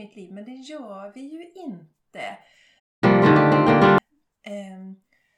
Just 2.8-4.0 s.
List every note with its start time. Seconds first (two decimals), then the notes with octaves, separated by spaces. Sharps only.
3.03 C3 F3 G3 A#3
3.22 D3 D#3 A3 F4
3.36 G4
3.52 C4
3.66 D3 A#3 G5
3.81 D3 G3 D4 F4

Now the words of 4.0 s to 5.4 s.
Ehm,